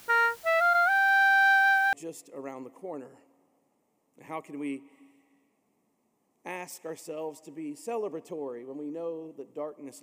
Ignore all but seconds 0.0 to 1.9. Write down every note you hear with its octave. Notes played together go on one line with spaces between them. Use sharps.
A#4
E5
F5
F5
G5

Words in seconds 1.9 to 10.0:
just around the corner? How can we ask ourselves to be celebratory when we know that darkness